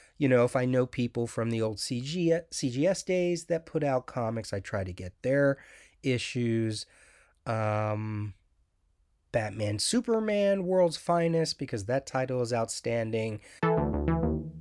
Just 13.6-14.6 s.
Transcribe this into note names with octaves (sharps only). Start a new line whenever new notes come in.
E3 A4
D2
D2
E3
D#2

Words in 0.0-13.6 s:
you know, if I know people from the old CG, CGS days that put out comics, I try to get their issues. Um, Batman Superman World's Finest because that title is outstanding.